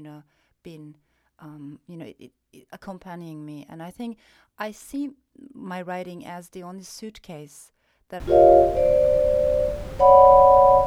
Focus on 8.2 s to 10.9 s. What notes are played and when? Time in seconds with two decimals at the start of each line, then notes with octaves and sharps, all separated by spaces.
8.27 F4 G4 A#4 C#5 D#5 F5
8.75 C5 D5
9.99 C#5 D5 F#5 B5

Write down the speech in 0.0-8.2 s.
you know, been um, you know, it, it, accompanying me. And I think I see my writing as the only suitcase that